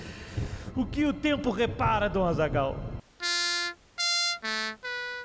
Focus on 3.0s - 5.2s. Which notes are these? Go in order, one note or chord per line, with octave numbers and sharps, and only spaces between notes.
F4
F5
A3
B4